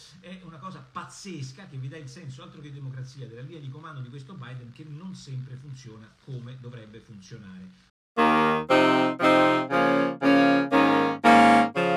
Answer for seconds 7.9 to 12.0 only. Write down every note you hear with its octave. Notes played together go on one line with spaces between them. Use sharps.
D#2 D#3 A#3
C3 F3 C4 D#4
C3 F3 C4 D#4
C#3 F3 A#3 C#4
C#3 F3 A#3 C#4
G#2 D#3 A#3 C#4
G#2 D#3 A#3 C#4
C#3 F3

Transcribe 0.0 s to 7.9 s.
È una cosa pazzesca che vi dà il senso, altro che democrazia, della linea di comando di questo Biden che non non sempre funziona come dovrebbe funzionare.